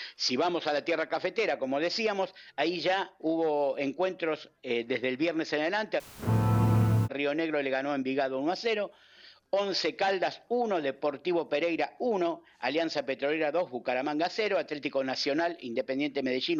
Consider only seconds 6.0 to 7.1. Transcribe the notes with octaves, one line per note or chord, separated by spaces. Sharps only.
C#2 F#2 A2 F3 A3 B3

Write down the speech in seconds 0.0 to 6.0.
Si vamos a la tierra cafetera, como decíamos, ahí ya hubo encuentros eh, desde el viernes en adelante.